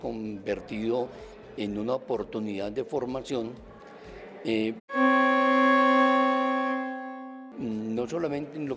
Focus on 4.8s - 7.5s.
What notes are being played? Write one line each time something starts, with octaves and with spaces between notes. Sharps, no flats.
C4 C#5